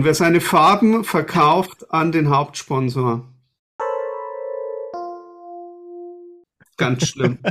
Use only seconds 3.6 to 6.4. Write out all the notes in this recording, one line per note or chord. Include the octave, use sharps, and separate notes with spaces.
A4 A#4 C5 C#5 A5 B5
F4